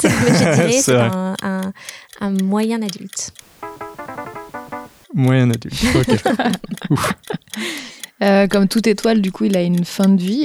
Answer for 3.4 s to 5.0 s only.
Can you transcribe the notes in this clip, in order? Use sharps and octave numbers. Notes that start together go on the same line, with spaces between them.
E4 G#4
E4 G#4
D4 F4
C4 E4
B3 D4
F4 A4
E4 G#4
B3 D4
B3 D4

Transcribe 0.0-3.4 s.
Mais je dirais c'est un, un, moyen adulte.